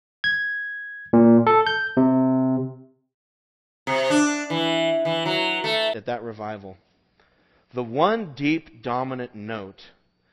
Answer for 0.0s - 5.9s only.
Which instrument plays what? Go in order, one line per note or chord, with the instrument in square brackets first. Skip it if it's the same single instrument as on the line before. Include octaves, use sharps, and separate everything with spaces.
[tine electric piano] G#6
A#2
A4
G6
C3
[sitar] C3
D4
E3
E3
F#3
A3